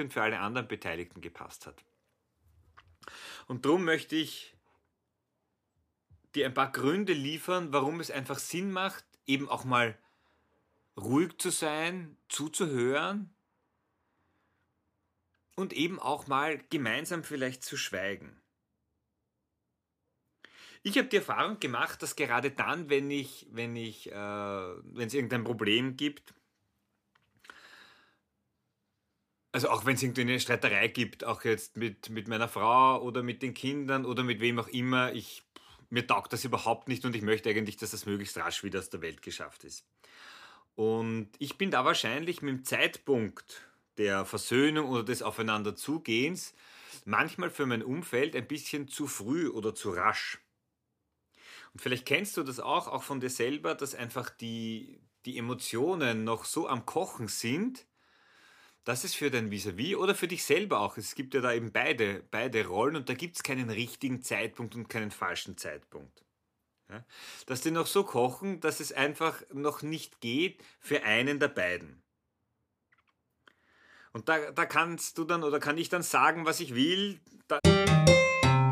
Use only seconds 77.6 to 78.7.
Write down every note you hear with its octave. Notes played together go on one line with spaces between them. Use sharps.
G3
D#3
C5
C3